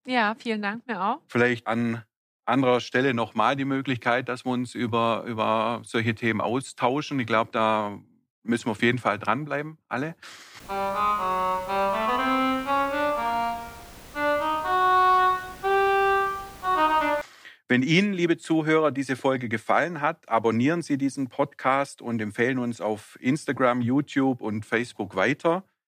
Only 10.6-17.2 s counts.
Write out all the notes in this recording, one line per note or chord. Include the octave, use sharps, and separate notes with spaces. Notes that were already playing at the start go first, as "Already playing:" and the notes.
G3
G#3
F#3
G3
A3
B3
C4
C#4
D4
A#3
D4
D#4
F#4
G4
F#4
D#4
D#4
D4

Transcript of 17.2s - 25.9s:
Wenn Ihnen, liebe Zuhörer, diese Folge gefallen hat, abonnieren Sie diesen Podcast und empfehlen uns auf Instagram, YouTube und Facebook weiter.